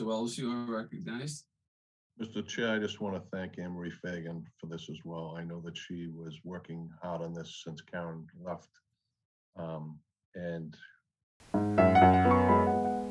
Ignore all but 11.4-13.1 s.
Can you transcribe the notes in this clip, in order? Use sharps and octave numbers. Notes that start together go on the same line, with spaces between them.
G#2
F#2 E5
F#5
F#2
F#5
B3
C#6
G#3 B5
F#5
B3
F#5